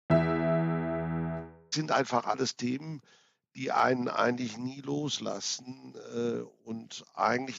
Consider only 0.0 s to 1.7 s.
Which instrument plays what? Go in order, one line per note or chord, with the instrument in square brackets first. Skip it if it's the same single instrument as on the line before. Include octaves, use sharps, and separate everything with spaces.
[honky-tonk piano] E2 E5